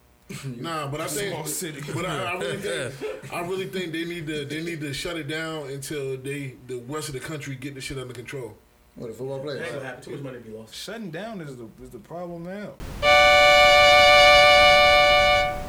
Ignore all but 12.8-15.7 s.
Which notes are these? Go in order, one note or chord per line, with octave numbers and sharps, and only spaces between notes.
D5 F#5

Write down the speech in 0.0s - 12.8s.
Nah, but I think. Small city. But I, I really think. I really think they need to. They need to shut it down until they the rest of the country get the shit under control. What a football That ain't gonna player? happen. Too much money to be lost. Shutting down is the is the problem now.